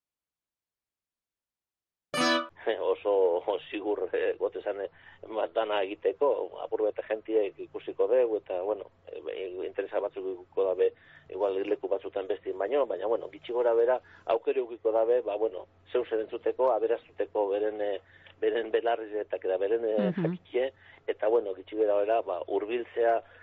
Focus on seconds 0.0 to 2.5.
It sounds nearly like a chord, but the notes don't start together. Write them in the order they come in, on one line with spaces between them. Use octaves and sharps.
D5 B3 E4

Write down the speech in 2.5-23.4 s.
oso sigur e, gote zan e, dana egiteko, apurret jentiek ikusiko dugu, eta, bueno, e, interesa batzuk ikuko dabe, igual leku batzutan bestin baino, baina, bueno, gitsi gora bera, aukere ukiko dabe, ba, bueno, zeu zer entzuteko, aberaztuteko beren beren belarriz eta beren uh -huh. eta bueno, gitsi bera ba, urbiltzea